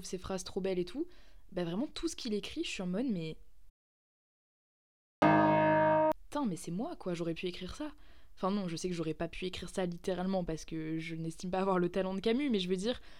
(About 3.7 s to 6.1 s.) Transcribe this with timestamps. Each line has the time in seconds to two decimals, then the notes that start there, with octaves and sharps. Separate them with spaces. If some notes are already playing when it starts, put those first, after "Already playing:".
5.22 G#1 D#4